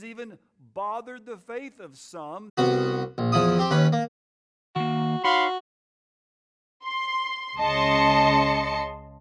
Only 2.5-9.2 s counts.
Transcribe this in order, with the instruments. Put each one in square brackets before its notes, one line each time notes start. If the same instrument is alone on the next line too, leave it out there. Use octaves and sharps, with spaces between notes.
[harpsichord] C2 B3 F#4
A#1
E2 F3 E4 D#6
C4 G4
D#2 C#4 B4
A#3
[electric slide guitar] D#3 A#3 [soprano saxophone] F#4
[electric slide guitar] D#4 C#5 [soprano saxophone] F#4 [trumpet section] F5 B5 C6
[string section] C6
C#2 C#3 D#5 A5 C6 C#7